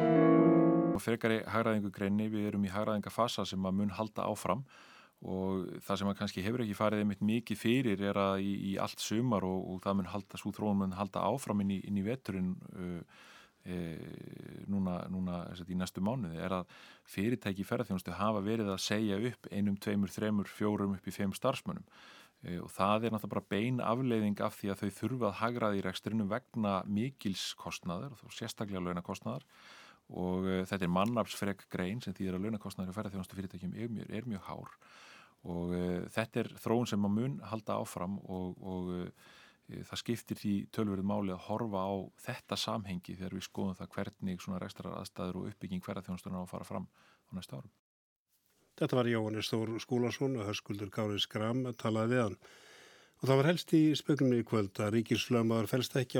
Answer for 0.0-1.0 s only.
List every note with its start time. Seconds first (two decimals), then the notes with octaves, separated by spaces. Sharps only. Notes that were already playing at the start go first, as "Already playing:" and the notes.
Already playing: E3 A#3
0.15 C#4
0.38 F3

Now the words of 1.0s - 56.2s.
á frekari hagraðingu greinni, við erum í hagraðingafasa sem að mun halda áfram og það sem að kannski hefur ekki farið einmitt mikið fyrir er að í, í allt sumar og, og það mun halda, svo þróun mun halda áfram inn í, inn í veturinn uh, e, núna, núna í næstu mánuði er að fyrirtæki ferðarþjónustu hafa verið að segja upp einum, tveimur, þremur, fjórum upp í feim starfsmönnum. E, og það er náttúrulega bara bein afleiðing af því að þau þurfa að hagraði í rekstrinu vegna mikilskostnaður og sérstaklega launakostnaðar. Og e, þetta er mannafsfreg grein sem þýðir að launakostnaður í ferðarþjónustu fyrirtækjum er mjög, er mjög hár og uh, þetta er þróun sem að mun halda áfram og, og uh, það skiptir því tölverið máli að horfa á þetta samhengi þegar við skoðum það hvernig svona rekstrar aðstæður og uppbygging hverjarþjónusturinn á að fara fram á næsta árum. Þetta var Jóhannes Þór Skúlason og hörskuldur Gári Skram að talaði við hann. Og það var helst í spögnum í kvöld að ríkirslömaður fælst ekki